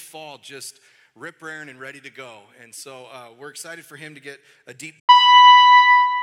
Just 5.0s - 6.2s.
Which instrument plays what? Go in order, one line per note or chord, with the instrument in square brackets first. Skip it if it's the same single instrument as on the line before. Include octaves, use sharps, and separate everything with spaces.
[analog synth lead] B5